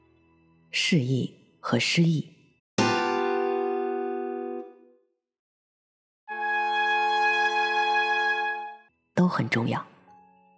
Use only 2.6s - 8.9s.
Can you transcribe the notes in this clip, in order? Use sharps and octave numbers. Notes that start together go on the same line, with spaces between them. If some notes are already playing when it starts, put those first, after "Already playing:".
B3 F4 G4 B4 A5 A#5
A3 F4 G#5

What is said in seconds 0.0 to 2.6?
适意和诗意